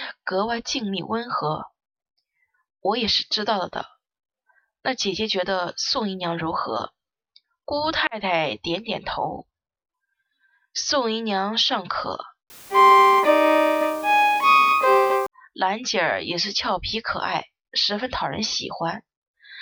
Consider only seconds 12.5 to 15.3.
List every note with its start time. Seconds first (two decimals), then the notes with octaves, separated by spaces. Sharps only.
12.71 G4 C6
13.25 D#4 D5
14.04 G#5
14.42 C#6 D#6
14.83 G4 C5